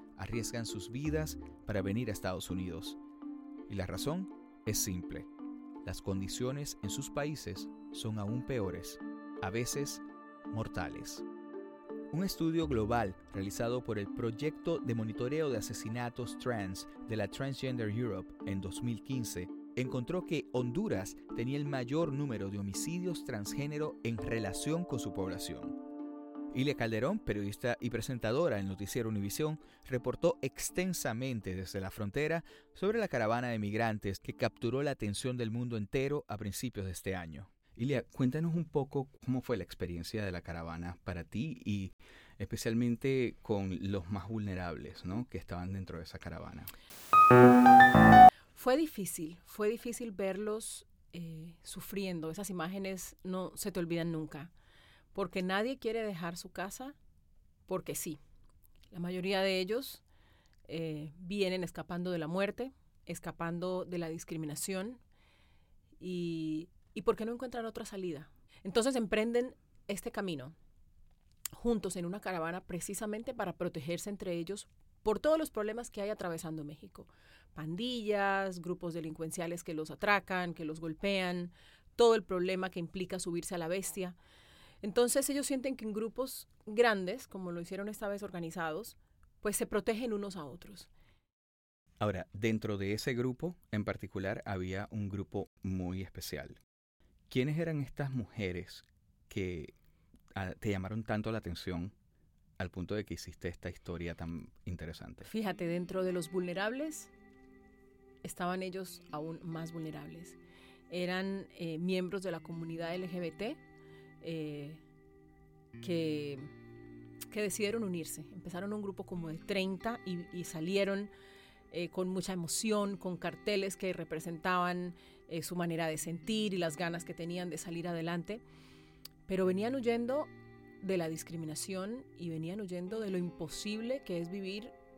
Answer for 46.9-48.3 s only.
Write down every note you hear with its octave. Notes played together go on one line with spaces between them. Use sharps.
D#6
B2
B3
G5
A6
A1
F#5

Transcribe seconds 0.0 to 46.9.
arriesgan sus vidas para venir a Estados Unidos. Y la razón es simple. Las condiciones en sus países son aún peores, a veces mortales. Un estudio global realizado por el Proyecto de Monitoreo de Asesinatos Trans de la Transgender Europe en 2015 encontró que Honduras tenía el mayor número de homicidios transgénero en relación con su población. Ilia Calderón, periodista y presentadora en Noticiero Univisión, reportó extensamente desde la frontera sobre la caravana de migrantes que capturó la atención del mundo entero a principios de este año. Ilia, cuéntanos un poco cómo fue la experiencia de la caravana para ti y especialmente con los más vulnerables ¿no? que estaban dentro de esa caravana.